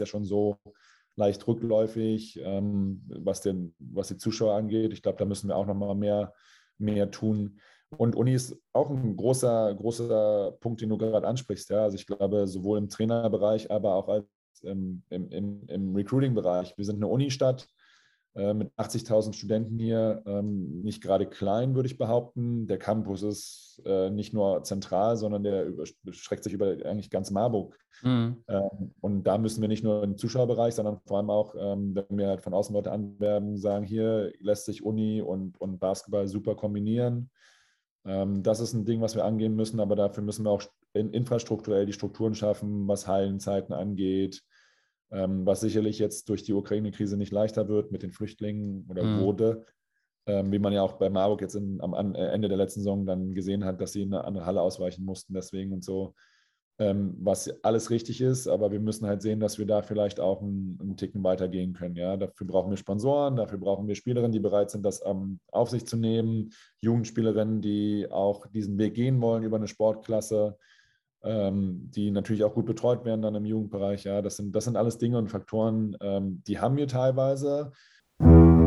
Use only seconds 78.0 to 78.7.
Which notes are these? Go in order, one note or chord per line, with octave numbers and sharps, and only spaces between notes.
E2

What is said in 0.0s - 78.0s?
ja schon so leicht rückläufig, was, den, was die Zuschauer angeht. Ich glaube, da müssen wir auch noch mal mehr mehr tun. Und Uni ist auch ein großer, großer Punkt, den du gerade ansprichst. Ja? Also ich glaube, sowohl im Trainerbereich, aber auch als im, im, im Recruiting-Bereich. Wir sind eine Unistadt äh, mit 80.000 Studenten hier, ähm, nicht gerade klein, würde ich behaupten. Der Campus ist äh, nicht nur zentral, sondern der streckt sich über eigentlich ganz Marburg. Mhm. Ähm, und da müssen wir nicht nur im Zuschauerbereich, sondern vor allem auch, ähm, wenn wir halt von außen Leute anwerben, sagen, hier lässt sich Uni und, und Basketball super kombinieren. Ähm, das ist ein Ding, was wir angehen müssen, aber dafür müssen wir auch in, infrastrukturell die Strukturen schaffen, was Hallenzeiten angeht, was sicherlich jetzt durch die Ukraine-Krise nicht leichter wird mit den Flüchtlingen oder mhm. wurde. Ähm, wie man ja auch bei Marburg jetzt in, am äh, Ende der letzten Saison dann gesehen hat, dass sie in eine andere Halle ausweichen mussten, deswegen und so. Ähm, was alles richtig ist, aber wir müssen halt sehen, dass wir da vielleicht auch einen, einen, Ticken weitergehen können. Ja? Dafür brauchen wir Sponsoren, dafür brauchen wir Spielerinnen, die bereit sind, das ähm, auf sich zu nehmen, Jugendspielerinnen, die auch diesen Weg gehen wollen über eine Sportklasse ähm, die natürlich auch gut betreut werden dann im Jugendbereich. Ja, das sind, das sind alles Dinge und Faktoren, ähm, die haben wir teilweise.